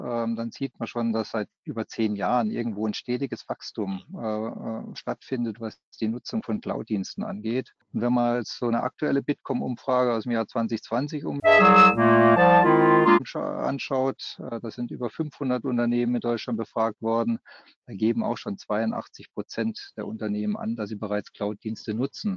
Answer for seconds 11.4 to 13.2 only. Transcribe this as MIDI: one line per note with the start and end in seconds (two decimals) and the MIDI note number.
11.45 11.59 43
11.45 11.59 68
11.45 11.59 75
11.45 11.59 76
11.59 11.87 36
11.59 11.87 54
11.59 11.87 55
11.59 11.87 68
11.59 11.87 88
11.95 12.36 46
11.95 12.36 57
11.95 12.36 58
12.36 12.59 36
12.36 12.59 53
12.36 12.59 81
12.63 13.00 51
12.63 13.00 56
12.63 13.00 60
12.63 13.00 64
12.63 13.00 65
13.05 13.16 56
13.05 13.16 58
13.05 13.16 62
13.05 13.16 65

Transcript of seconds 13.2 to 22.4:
anschaut, äh, da sind über 500 Unternehmen in Deutschland befragt worden, da geben auch schon 82 Prozent der Unternehmen an, dass sie bereits Cloud-Dienste nutzen.